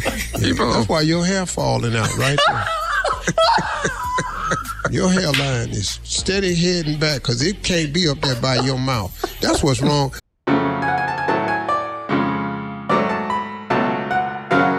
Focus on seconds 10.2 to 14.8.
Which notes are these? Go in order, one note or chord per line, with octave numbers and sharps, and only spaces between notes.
F2 C#3 F#3 A3
G#5
F#5
G#5
A5
G#5
A2 F#3 A3 A5
G#5
D5
F2 C#3 G#3
G#2 F#3 A3 D5
A5
B5
C#2 B2 F#3 A3 A5
F#5
F#2 C#3 F#3 F5
F#5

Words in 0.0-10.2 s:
Keep on. That's why your hair falling out right there. your hairline is steady heading back because it can't be up there by your mouth. That's what's wrong.